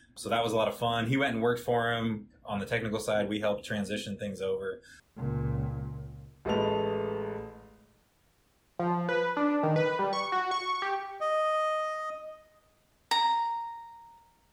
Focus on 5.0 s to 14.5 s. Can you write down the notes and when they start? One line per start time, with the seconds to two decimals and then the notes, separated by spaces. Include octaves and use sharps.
5.16 C#2 A#2
6.45 A1 G#3 A3 B4 A5 F7
8.79 F3
9.09 B4
9.37 D4
9.63 D#3
9.76 B4
9.99 G3
10.13 C#6
10.32 F#4
10.51 C#6
10.82 G4
11.21 D#5
13.11 A#5